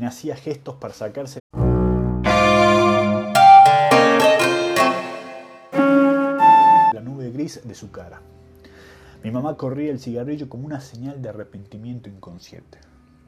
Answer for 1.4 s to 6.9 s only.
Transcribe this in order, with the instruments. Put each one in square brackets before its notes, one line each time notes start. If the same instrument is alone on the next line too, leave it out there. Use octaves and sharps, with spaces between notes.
[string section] B1
[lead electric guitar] G#2 [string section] F4 D6
[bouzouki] G4 F5
D3
A#3 C#4 D#4 C5
A4 C#5 D#5
F4 F#4 C5
F#3 A3 C4
[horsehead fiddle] C#4
A5